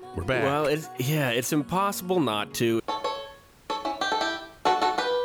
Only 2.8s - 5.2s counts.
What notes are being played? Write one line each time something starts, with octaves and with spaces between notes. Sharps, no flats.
A4 C#5
A4 C#5
A4 C#5
C#4 E4
G4
A4
E4 G4
F#4 A4
F#4 A4
G4 B4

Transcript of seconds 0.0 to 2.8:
We're back. Well, it's yeah, it's impossible not to.